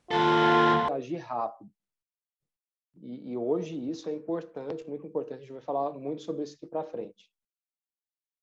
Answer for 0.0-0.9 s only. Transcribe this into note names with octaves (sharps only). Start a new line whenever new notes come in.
D#2 F4 A4